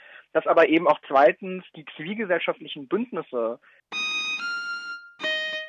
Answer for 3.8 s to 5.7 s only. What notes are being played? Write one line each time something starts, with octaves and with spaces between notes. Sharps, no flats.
D#6
F6
D#5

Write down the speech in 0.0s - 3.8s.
dass aber eben auch zweitens die zivilgesellschaftlichen Bündnisse